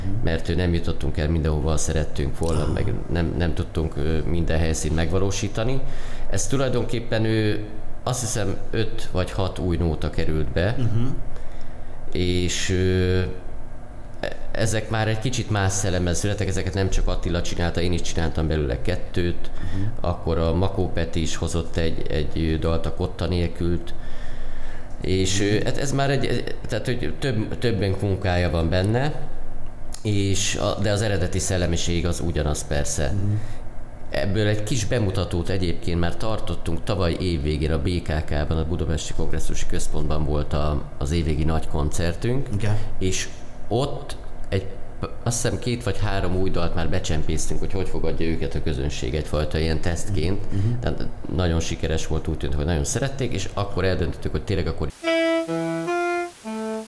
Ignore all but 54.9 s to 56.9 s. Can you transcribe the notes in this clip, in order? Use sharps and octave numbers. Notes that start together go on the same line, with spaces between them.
E4
E3
F4
A3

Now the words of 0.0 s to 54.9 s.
mert ö, nem jutottunk el mindenhova szerettünk volna, meg nem, nem tudtunk minden helyszínt megvalósítani. Ez tulajdonképpen ő azt hiszem öt vagy hat új nóta került be, és ö, e- ezek már egy kicsit más szellemmel születek, ezeket nem csak Attila csinálta, én is csináltam belőle kettőt, uh-huh. akkor a Makó Peti is hozott egy, egy dalt a Kotta nélkült, és hát ez már egy, tehát hogy több, többen munkája van benne, és a, de az eredeti szellemiség az ugyanaz persze. Uh-huh. Ebből egy kis bemutatót egyébként már tartottunk tavaly évvégén a BKK-ban, a Budapesti Kongresszusi Központban volt a, az évvégi nagy koncertünk, Igen. és ott egy azt hiszem két vagy három új dalt már becsempésztünk, hogy hogy fogadja őket a közönség egyfajta ilyen tesztként. Uh-huh. Tehát nagyon sikeres volt, úgy tűnt, hogy nagyon szerették, és akkor eldöntöttük, hogy tényleg akkor